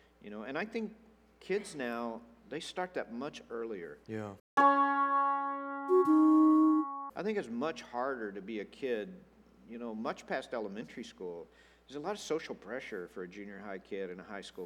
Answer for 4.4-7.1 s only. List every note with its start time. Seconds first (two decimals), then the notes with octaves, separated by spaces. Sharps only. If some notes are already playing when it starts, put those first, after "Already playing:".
4.57 C#4 C#5
5.89 F#4
6.06 D#4